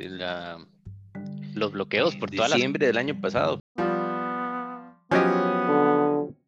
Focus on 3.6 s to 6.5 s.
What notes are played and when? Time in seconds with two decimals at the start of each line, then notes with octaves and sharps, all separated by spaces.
3.78 F3 G3 B3
5.11 F3 F#3 B3 C#4 G4 D#5
5.68 D3